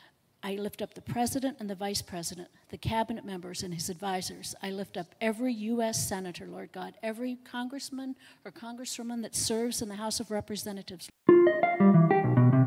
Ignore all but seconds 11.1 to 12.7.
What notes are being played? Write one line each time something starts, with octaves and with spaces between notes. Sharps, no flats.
F4
D#5
F5
G3
E3
G4
B1
B2
C3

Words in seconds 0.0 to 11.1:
I lift up the president and the vice president, the cabinet members and his advisors. I lift up every U.S. senator, Lord God, every congressman or congresswoman that serves in the House of Representatives,